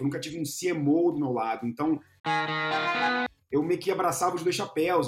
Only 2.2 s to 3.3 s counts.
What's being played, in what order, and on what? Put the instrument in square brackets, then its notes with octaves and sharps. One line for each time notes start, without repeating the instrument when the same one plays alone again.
[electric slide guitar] D#3 [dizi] G#5
[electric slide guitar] D#3
[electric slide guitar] F4 [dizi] G5
[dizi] C6
[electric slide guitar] B3
[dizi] G#5